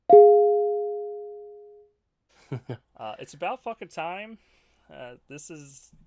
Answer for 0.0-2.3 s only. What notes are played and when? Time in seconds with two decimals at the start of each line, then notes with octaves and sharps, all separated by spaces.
0.10 G#4 F5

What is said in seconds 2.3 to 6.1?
uh, it's about fucking time. Uh, this is